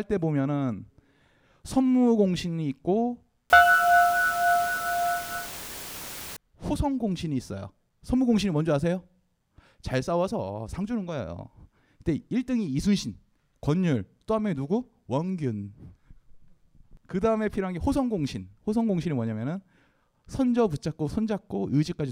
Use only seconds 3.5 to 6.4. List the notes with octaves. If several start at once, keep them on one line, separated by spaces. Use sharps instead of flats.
F5 E6 F#6